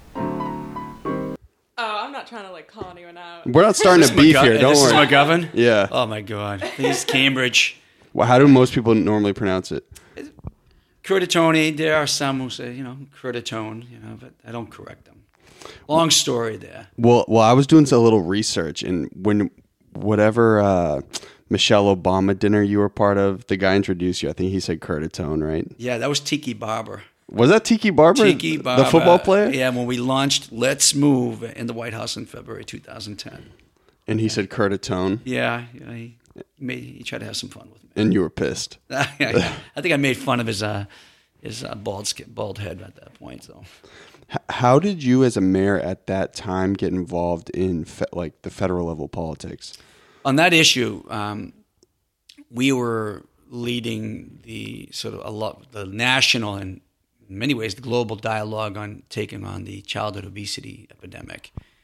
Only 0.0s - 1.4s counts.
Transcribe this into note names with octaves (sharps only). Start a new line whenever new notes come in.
D3 F#3 A3 C4 A#5
B5
A#5
B5
D#3 G3 C4 C#6